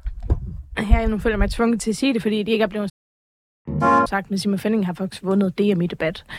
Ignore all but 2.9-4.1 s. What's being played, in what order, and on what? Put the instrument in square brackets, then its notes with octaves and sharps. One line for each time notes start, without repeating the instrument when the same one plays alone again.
[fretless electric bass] G1 D#2
[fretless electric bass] F2 G#2 A#3 [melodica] C#4 F4